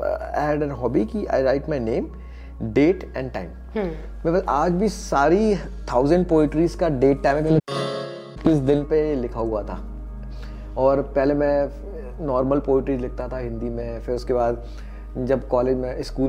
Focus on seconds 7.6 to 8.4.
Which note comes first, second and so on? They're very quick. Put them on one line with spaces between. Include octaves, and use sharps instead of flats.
C#3 F3 A3 G#3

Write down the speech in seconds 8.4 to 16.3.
किस दिन पे लिखा हुआ था। और पहले मैं नॉर्मल पोइट्री लिखता था हिंदी में फिर उसके बाद जब कॉलेज में स्कूल